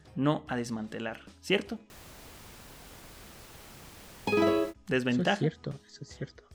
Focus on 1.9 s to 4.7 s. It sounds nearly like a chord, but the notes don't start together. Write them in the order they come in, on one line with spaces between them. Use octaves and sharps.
G#5 G#4 E4 E5 C#5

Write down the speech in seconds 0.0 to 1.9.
no a desmantelar, ¿cierto?